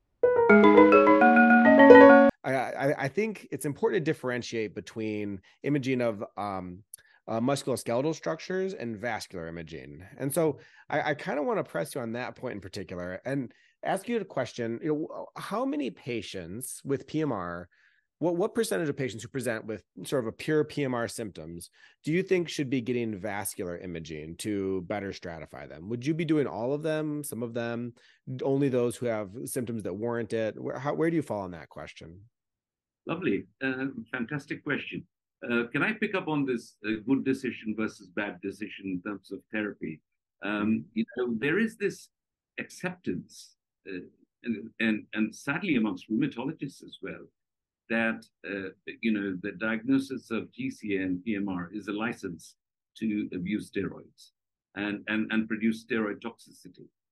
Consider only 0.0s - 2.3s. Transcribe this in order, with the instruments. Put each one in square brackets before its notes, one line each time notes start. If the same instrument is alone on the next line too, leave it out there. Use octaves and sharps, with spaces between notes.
[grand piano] B4
A#4
[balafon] G#3 [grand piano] G#4
[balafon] D#4 [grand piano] G#4
[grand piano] A#4
[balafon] D#4 [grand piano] B4
[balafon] G#4 [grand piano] C#5
[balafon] D#4 [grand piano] C#5
[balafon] A#3
A#3
A#3
[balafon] C#4 [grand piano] D#5
[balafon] C#4 [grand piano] C#5
[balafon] C#4 [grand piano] B4
[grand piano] C#5
[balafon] A#3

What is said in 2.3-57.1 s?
I, I, think it's important to differentiate between imaging of um, uh, musculoskeletal structures and vascular imaging. And so I, I kind of want to press you on that point in particular and ask you a question. You know, how many patients with PMR, what what percentage of patients who present with sort of a pure PMR symptoms do you think should be getting vascular imaging to better stratify them? Would you be doing all of them, some of them, only those who have symptoms that warrant it? Where how, where do you fall on that question? Lovely. Uh, fantastic question. Uh, can I pick up on this uh, good decision versus bad decision in terms of therapy? Um, you know, there is this acceptance, uh, and, and, and sadly amongst rheumatologists as well, that uh, you know the diagnosis of GCA and PMR is a license to abuse steroids and and and produce steroid toxicity.